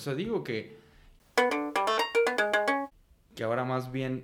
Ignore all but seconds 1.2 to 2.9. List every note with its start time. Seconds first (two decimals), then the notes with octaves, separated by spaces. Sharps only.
1.38 B3
1.51 D3
1.76 G3
1.87 A3
1.99 A#5
2.15 A#4
2.27 B3
2.38 G#3
2.53 G#3
2.68 C#4